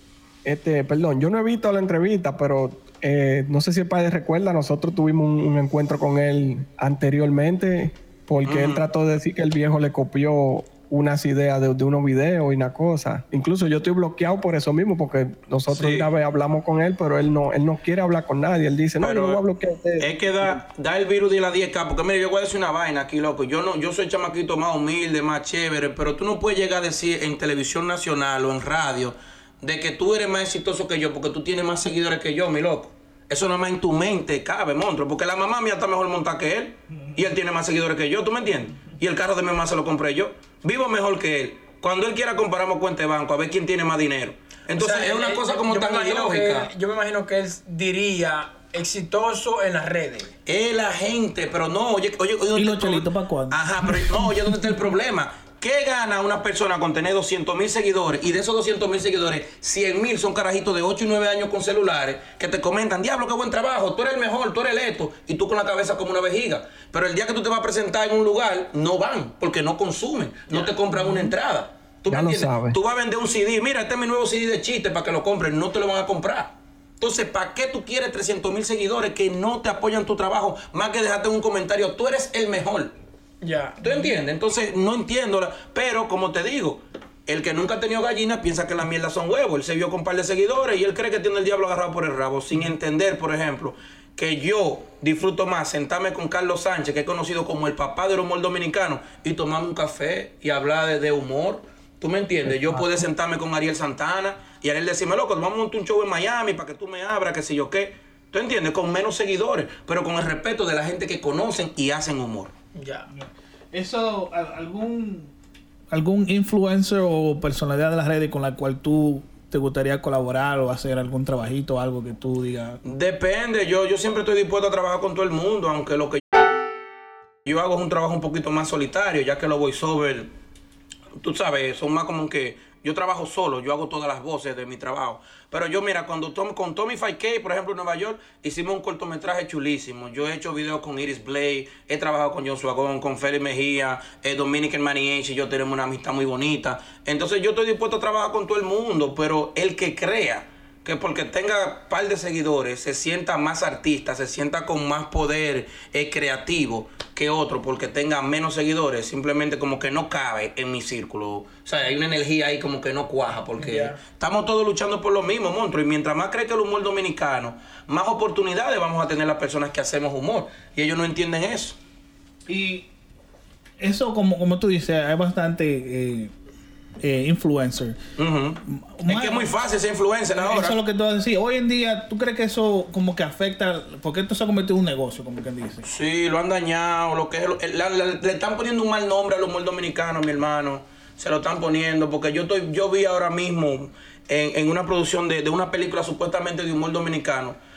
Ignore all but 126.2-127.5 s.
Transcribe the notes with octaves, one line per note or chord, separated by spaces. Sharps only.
G4 A4 F#5